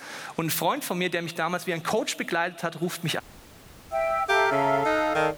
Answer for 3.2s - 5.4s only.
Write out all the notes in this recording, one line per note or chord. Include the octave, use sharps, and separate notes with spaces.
E5 G5 E6
G4 A4 E5 F5 A#5
C#3
D#4 F#6
D#3 D5